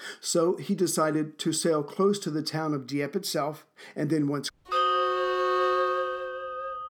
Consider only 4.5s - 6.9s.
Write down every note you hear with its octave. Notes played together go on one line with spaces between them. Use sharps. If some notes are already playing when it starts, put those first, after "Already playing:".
F#4 C5 D#6 G7